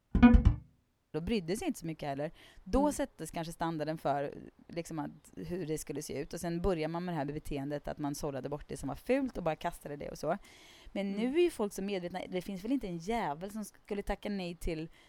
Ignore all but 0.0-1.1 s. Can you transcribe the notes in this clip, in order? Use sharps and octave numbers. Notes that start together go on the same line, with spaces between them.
D4
B3
B3
D4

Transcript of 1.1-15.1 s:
Då brydde sig inte så mycket heller. Då Mm. sättes kanske standarden för liksom att, hur det skulle se ut. Och sen börjar man med det här beteendet att man sållade bort det som var fult och bara kastade det och så. Men Mm. nu är ju folk så medvetna. Det finns väl inte en jävel som skulle tacka nej till